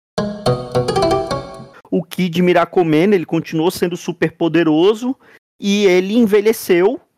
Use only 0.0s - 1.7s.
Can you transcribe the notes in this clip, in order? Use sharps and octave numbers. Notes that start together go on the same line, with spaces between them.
G#3
B2 D#5
B2
G#4
G4
E4
G4
C#4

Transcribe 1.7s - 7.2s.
o Kid Miracoman, ele continuou sendo super poderoso e ele envelheceu.